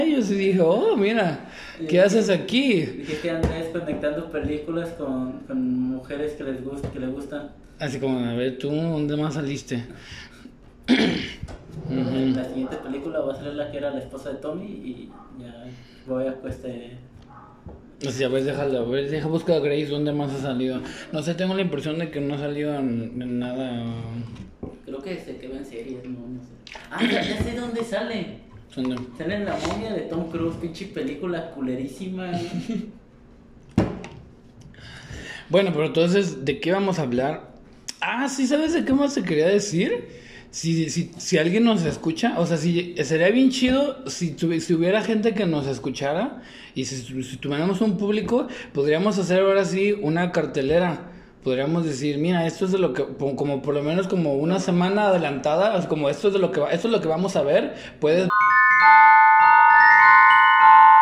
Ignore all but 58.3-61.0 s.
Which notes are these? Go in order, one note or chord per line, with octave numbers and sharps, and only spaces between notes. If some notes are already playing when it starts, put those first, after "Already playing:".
Already playing: C6 D#6 F#6
C#7
A6
C7
A5 D#6 F#6 C#7
A#5 D#6 F#6
A6
A#6
C7
C6 F#6 C#7
F#7
A5 C6 F6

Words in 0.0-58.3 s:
ellos sí dije, oh, mira, ¿qué haces aquí? Dije que Andrés conectando películas con, con mujeres que les, gust, que le gustan. Así como, a ver, ¿tú dónde más saliste? La siguiente película va a ser la que era la esposa de Tommy y ya voy a este. O sea, a ver, déjala, a ver, deja buscar a Grace, ¿dónde más ha salido? No sé, tengo la impresión de que no ha salido en, en nada. Creo que se quedó en series, no, no sé. Ah, ya, ya sé dónde sale. ¿Dónde? Sale en la momia de Tom Cruise, pinche película culerísima. Bueno, pero entonces, ¿de qué vamos a hablar? Ah, sí, ¿sabes de qué más te quería decir? Si, si, si alguien nos escucha, o sea, si, sería bien chido si, si hubiera gente que nos escuchara y si, si tuviéramos un público, podríamos hacer ahora sí una cartelera. Podríamos decir, mira, esto es de lo que, como por lo menos como una semana adelantada, como esto es de lo que esto es lo que vamos a ver, puedes